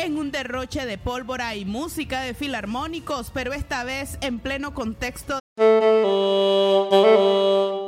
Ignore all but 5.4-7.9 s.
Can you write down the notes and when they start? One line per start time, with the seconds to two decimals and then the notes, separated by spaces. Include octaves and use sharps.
5.59 A3
5.81 A3
6.04 G3
6.92 G3
7.04 A3
7.17 G3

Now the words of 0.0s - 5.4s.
En un derroche de pólvora y música de filarmónicos, pero esta vez en pleno contexto